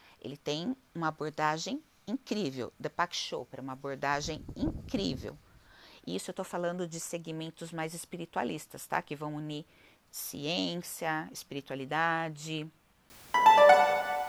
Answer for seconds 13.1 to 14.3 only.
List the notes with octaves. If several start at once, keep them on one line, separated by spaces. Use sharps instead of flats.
B5
A5
D5
F#5